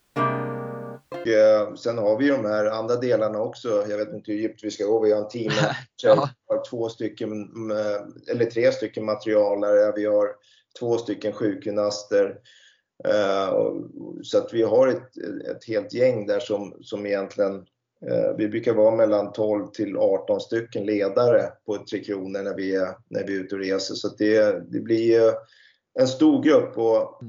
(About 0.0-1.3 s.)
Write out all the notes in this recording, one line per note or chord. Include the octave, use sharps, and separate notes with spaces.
C3 G3 G#3 A#3 D4
F4 C5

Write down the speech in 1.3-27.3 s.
eh, sen har vi de här andra delarna också. Jag vet inte hur djupt vi ska gå. Vi har en team ja. har två stycken, eller tre stycken materialare. Vi har två stycken sjukgymnaster. Eh, så att vi har ett, ett helt gäng där som, som egentligen eh, vi brukar vara mellan 12 till 18 stycken ledare på Tre Kronor när vi är, när vi är ute och reser. Så det, det blir en stor grupp och,